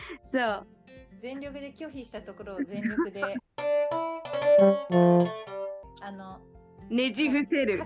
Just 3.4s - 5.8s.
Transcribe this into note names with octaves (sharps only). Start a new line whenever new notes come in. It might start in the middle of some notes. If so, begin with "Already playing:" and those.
D4
E4
D4
C#4
D4
G3 C#4
F3 A3
A#3
A3
G3